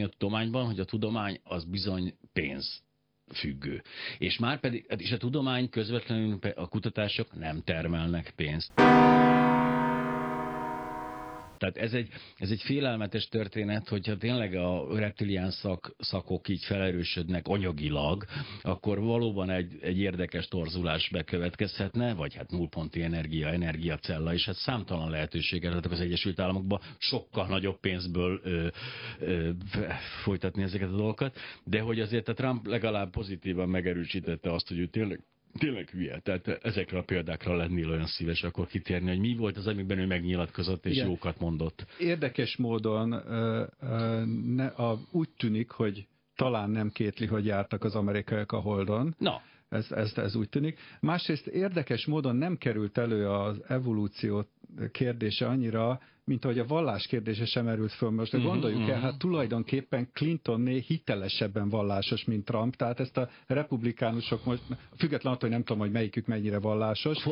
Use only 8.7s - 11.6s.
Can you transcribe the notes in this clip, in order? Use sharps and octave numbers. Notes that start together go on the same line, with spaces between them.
C#2 D#3 B3 G4